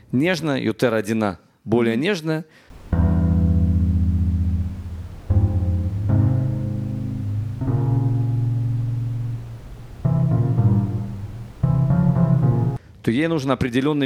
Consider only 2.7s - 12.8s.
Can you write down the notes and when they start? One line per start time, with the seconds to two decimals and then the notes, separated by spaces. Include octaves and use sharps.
2.93 E2 G2
5.30 F2 G#2
6.09 G#2 C3
7.61 C3
7.67 A#2 C#3
10.05 C3 E3
10.31 A#2 C#3
10.58 G2 A#2
11.63 C3 E3
11.90 C#3 F3
12.15 C3 E3
12.42 A#2 C#3